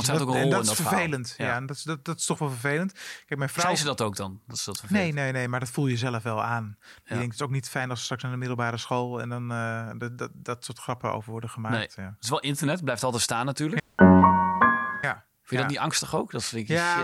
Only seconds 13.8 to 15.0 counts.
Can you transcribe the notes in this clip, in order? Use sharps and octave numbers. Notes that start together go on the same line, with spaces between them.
F#2 F#6
A#5 C#6
C6 D6 G#6